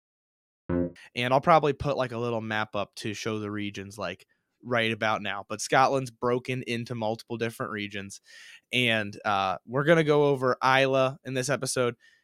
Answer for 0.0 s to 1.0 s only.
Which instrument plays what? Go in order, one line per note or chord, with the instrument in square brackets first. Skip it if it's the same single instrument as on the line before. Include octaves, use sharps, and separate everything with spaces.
[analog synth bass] F2